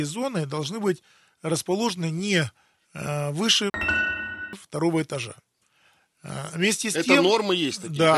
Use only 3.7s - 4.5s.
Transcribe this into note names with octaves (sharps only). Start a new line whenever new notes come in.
A#6
E7
F#6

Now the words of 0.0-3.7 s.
зоны должны быть расположены не выше